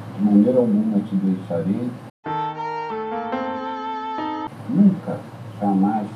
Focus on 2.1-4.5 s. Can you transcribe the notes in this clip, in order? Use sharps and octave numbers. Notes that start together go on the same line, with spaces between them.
D#3 A4
A#4
A3 A4
A#3
C4
D#4